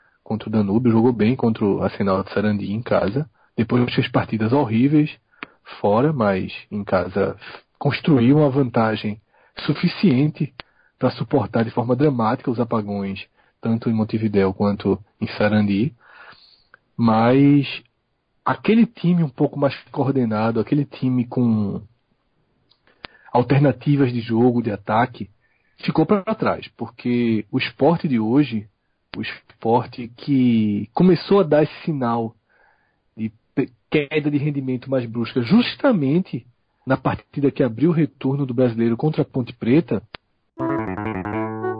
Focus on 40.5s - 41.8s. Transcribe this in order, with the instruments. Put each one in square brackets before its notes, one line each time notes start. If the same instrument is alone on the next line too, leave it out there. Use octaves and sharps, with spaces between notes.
[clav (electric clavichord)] C3 [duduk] E4
[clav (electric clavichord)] C#3
A2
F#2
G#2
A2
F#2
G#2
[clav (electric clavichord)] A2 [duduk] E4
[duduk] F#4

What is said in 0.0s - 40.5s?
contra o Danúbio, jogou bem contra o Arsenal de Sarandi em casa. Depois fez partidas horríveis fora, mas em casa construiu uma vantagem suficiente para suportar de forma dramática os apagões, tanto em Montevideo quanto em Sarandi. Mas aquele time um pouco mais coordenado, aquele time com alternativas de jogo, de ataque, ficou para trás, porque o esporte de hoje, o esporte que começou a dar esse sinal de queda de rendimento mais brusca, justamente na partida que abriu o retorno do brasileiro contra a Ponte Preta,